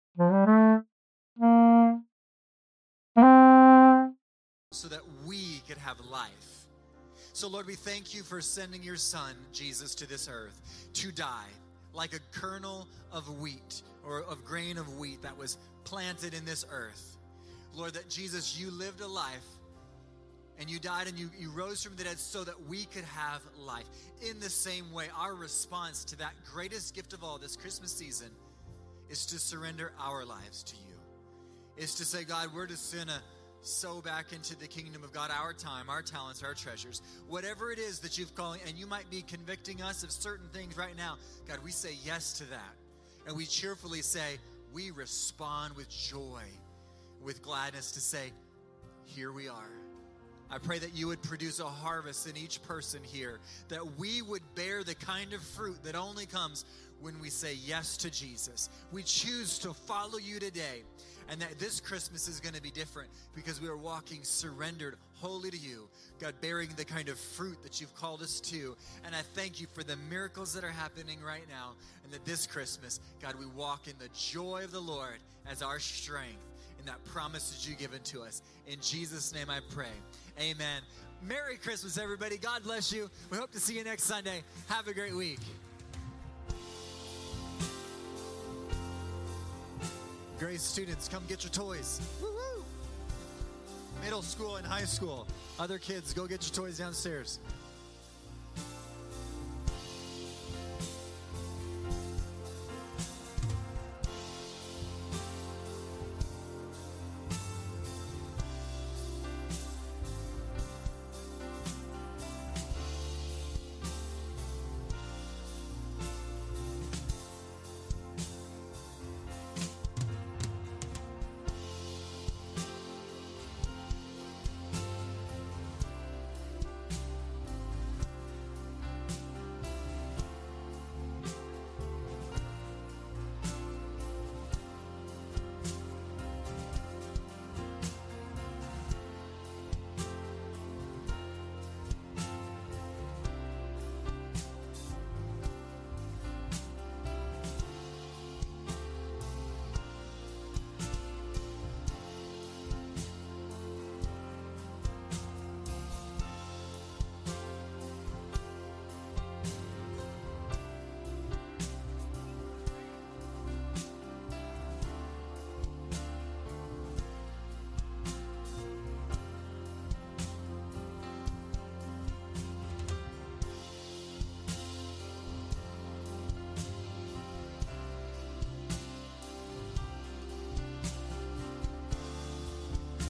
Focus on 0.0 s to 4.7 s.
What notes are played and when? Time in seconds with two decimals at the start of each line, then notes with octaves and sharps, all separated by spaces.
0.18 F3
0.32 G3
0.47 A3
1.39 A#3
3.17 A#3
3.23 C4